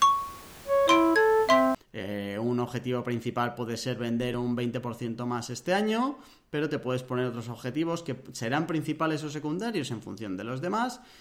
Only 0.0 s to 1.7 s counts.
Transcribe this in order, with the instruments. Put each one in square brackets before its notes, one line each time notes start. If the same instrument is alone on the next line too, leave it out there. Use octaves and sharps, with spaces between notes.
[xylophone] C#6
[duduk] C#5
[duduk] E4 [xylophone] C#5 C6 D7
[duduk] A4 [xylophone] G#6
[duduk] C4 [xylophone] E5 C6 B6